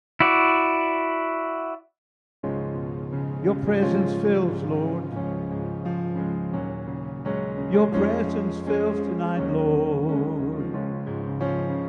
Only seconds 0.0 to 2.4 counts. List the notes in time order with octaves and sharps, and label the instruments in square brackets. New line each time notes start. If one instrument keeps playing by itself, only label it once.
[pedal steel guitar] E4 F#4 D5